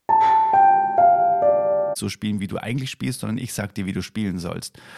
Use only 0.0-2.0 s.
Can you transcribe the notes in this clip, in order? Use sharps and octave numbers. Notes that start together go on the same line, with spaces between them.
A5
G5
F5
D5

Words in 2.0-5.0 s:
so spielen, wie du eigentlich spielst, sondern ich sag dir, wie du spielen sollst.